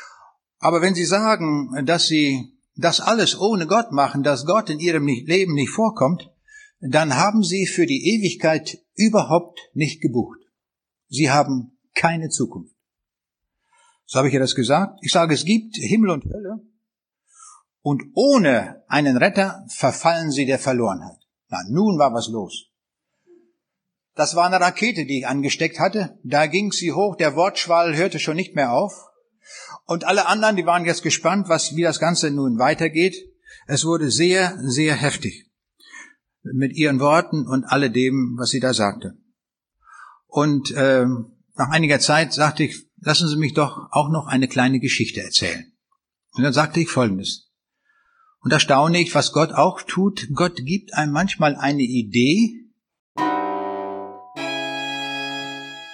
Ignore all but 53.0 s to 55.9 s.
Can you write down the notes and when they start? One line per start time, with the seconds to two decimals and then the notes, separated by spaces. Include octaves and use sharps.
53.18 G2 C4 D#4 F#4 F#5 B5
54.37 C#3 E4 E5 G#5